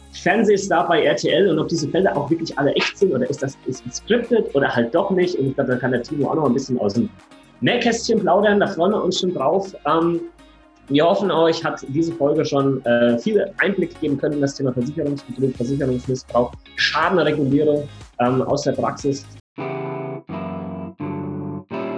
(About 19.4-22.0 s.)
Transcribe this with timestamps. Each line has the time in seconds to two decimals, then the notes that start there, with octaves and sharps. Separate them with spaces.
19.58 C#3 E3 B3 E4 G4
20.29 F#2 E3 A#3 E4
21.00 G2 D3 F#3
21.71 A#2 G3 C#4 E4